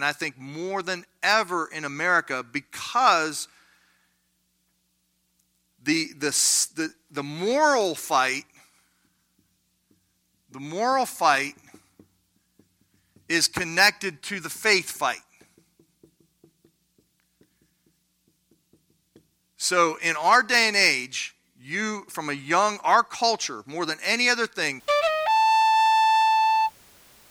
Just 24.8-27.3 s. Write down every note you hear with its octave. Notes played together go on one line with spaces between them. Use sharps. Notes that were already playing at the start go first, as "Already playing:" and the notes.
D5
E5
D#5
A5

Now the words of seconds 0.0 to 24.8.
I think more than ever in America, because the, the, the, the moral fight, the moral fight is connected to the faith fight. So in our day and age, you, from a young, our culture, more than any other thing,